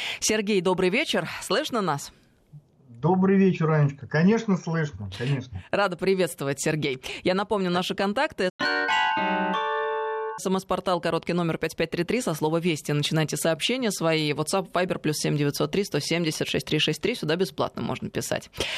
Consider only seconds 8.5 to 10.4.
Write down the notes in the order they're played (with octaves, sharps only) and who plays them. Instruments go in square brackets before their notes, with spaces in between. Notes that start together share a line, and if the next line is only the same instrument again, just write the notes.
[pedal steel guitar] D4 F#4 A#4 [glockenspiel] C6 F#6 G6
[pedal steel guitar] F#5 G#5 B5 [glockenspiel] A5 C6 F7
[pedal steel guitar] F#3 G3 D#4
[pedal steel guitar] A4 D5 D6 [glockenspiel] C#6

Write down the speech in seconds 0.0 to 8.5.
Сергей, добрый вечер. Слышно нас? Добрый вечер, Анечка. Конечно, слышно, конечно. Рада приветствовать, Сергей. Я напомню наши контакты.